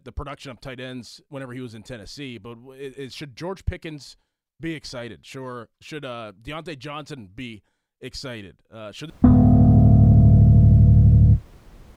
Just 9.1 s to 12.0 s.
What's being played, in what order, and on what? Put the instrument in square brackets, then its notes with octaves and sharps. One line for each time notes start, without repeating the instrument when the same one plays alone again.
[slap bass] D1 G2 G#3 B3